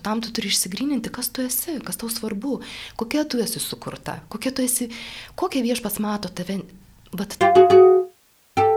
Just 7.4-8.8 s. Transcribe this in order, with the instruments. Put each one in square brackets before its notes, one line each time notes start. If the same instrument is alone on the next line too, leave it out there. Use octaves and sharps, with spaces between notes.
[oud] F4 G4
F#4 G#4
F#4 G#4
G4 A4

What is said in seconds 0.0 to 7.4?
tam tu turi išsigryninti, kas tu esi, kas tau svarbu, kokia tu esi sukurta, kokia tu esi, kokia viešpas mato tave, bet